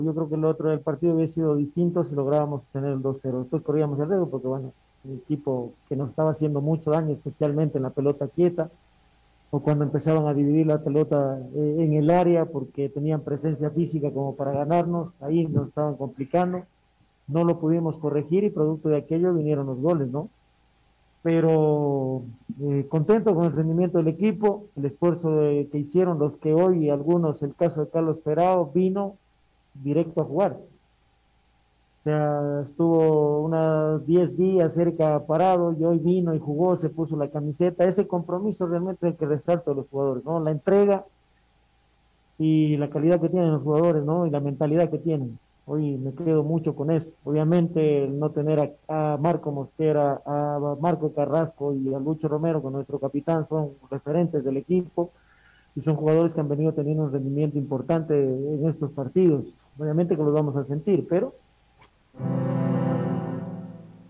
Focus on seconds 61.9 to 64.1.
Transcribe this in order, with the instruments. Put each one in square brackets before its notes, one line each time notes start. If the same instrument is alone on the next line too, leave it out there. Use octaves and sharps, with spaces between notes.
[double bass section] A2 C3 E3 F#3 C4